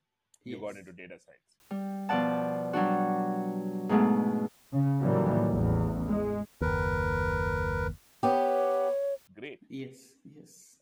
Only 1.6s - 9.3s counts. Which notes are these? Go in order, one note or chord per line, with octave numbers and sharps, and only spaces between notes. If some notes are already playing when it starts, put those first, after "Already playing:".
G3
B2 F3 D5 F#5 A5
F#3 G3 D4 F#4
G#2 B2 G#3 A3
C#3
A2 D#3 E3 F#3 G3 A#3
A1 E2
G#3
F#1 D#2 A#4 B4
B3 G4 C#5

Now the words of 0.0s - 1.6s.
you got into data science.